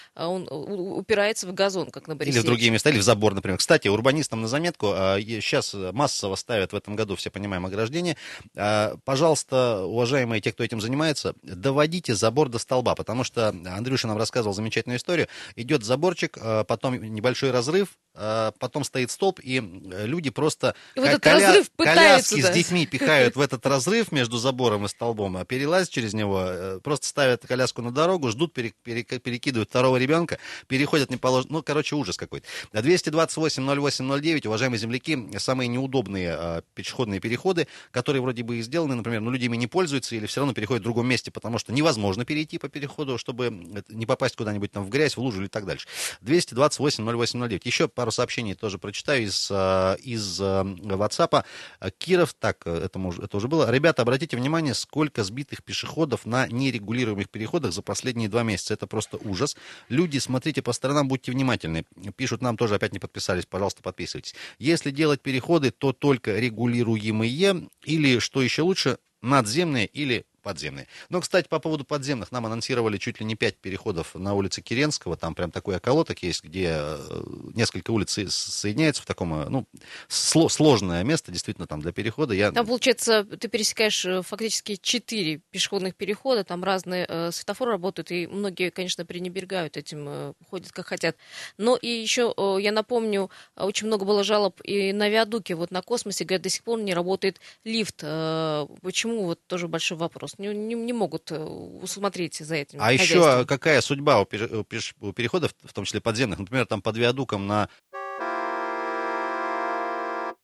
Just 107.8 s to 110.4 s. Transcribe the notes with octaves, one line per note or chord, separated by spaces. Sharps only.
G4 C#5
A#3 E4 F4 G4 A#4 C5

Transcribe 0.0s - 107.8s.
он у- упирается в газон, как на Или Борисевиче. в другие места, или в забор, например. Кстати, урбанистам на заметку, сейчас массово ставят в этом году, все понимаем, ограждение. Пожалуйста, уважаемые те, кто этим занимается, доводите забор до столба, потому что Андрюша нам рассказывал замечательную историю. Идет заборчик, а, потом небольшой разрыв, потом стоит столб, и э, люди просто И в этот разрыв пытаются, коляски да. с детьми пихают в этот разрыв между забором и столбом, а перелазят через него, э, просто ставят коляску на дорогу, ждут, пере- пере- перекидывают второго ребенка, переходят не положено. Ну, короче, ужас какой-то. 228-08-09, уважаемые земляки, самые неудобные э, пешеходные переходы, которые вроде бы и сделаны, например, но люди ими не пользуются или все равно переходят в другом месте, потому что невозможно перейти по переходу, чтобы не попасть куда-нибудь там в грязь, в лужу или так дальше. 228-08-09. Еще пару сообщений тоже прочитаю из, э, из э, WhatsApp. Киров, так, э, это, мож- это уже было. Ребята, обратите внимание, сколько сбитых пешеходов на нерегулируемых переходах за последние два месяца. Это просто ужас. Люди, смотрите по сторонам, будьте внимательны. Пишут нам тоже, опять не подписались, пожалуйста, подписывайтесь. Если делать переходы, то только регулируемые или, что еще лучше, надземные или подземные. Но, кстати, по поводу подземных, нам анонсировали чуть ли не пять переходов на улице Керенского. Там прям такой околоток есть, где э, несколько улиц со- соединяются в таком, э, ну, сло- сложное место, действительно, там для перехода. Я... Там, получается, ты пересекаешь э, фактически четыре пешеходных перехода, там разные э, светофоры работают, и многие, конечно, пренебрегают этим, э, ходят как хотят. Но и еще, э, я напомню, очень много было жалоб и на Виадуке, вот на космосе, говорят, до сих пор не работает лифт. Э, Почему? Вот тоже большой вопрос. Не, не, не могут э, усмотреть за этим. А еще какая судьба у, переходов, в том числе подземных, например, там под виадуком на